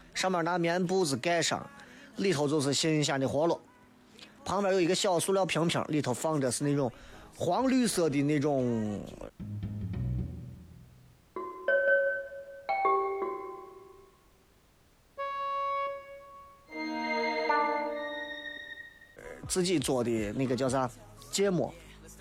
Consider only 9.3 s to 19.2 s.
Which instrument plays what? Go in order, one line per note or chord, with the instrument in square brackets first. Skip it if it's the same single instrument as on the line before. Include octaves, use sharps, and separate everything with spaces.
[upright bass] G#2
G#2
F2
B1
E2
[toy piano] F#4
C#5
C#5
G5
G4
F#4
[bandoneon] C#5
[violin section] A#3 D#4 C7
[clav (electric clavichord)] D4
[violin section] A#6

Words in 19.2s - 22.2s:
自己做的那个叫啥芥末